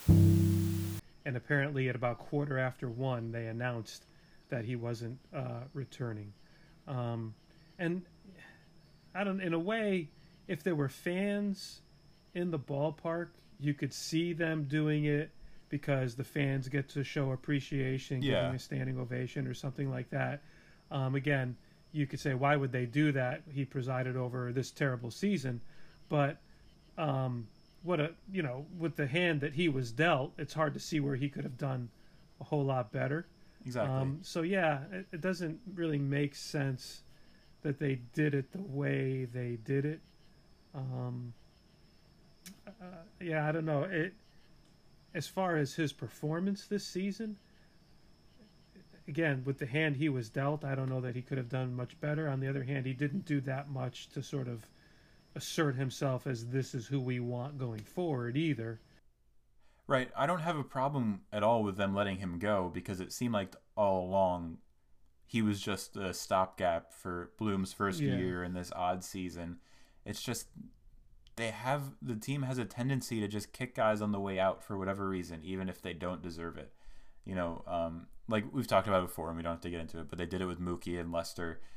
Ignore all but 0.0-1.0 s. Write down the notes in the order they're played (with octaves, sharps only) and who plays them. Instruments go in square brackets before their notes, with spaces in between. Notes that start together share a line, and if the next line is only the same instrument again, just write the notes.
[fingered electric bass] G2 E3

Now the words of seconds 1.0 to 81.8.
and apparently at about quarter after 1, they announced that he wasn't uh, returning. Um, and I don't, in a way, if there were fans in the ballpark, you could see them doing it because the fans get to show appreciation, Yeah. giving a standing ovation or something like that. Um, again, you could say, why would they do that? He presided over this terrible season, but um, what a you know with the hand that he was dealt, it's hard to see where he could have done a whole lot better. Exactly. Um, so yeah, it, it doesn't really make sense that they did it the way they did it. Um, uh, yeah, I don't know. It as far as his performance this season, again, with the hand he was dealt, I don't know that he could have done much better. On the other hand, he didn't do that much to sort of assert himself as this is who we want going forward either. Right. I don't have a problem at all with them letting him go because it seemed like all along he was just a stopgap for Bloom's first yeah. year in this odd season. It's just they have the team has a tendency to just kick guys on the way out for whatever reason, even if they don't deserve it. You know, um, like we've talked about before, and we don't have to get into it, but they did it with Mookie and Lester